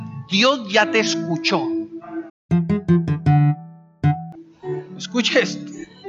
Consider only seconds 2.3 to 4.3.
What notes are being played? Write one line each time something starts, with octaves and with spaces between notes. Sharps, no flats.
F3
G#3
F3
D3
D3
D3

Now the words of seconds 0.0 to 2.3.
Dios ya te escuchó.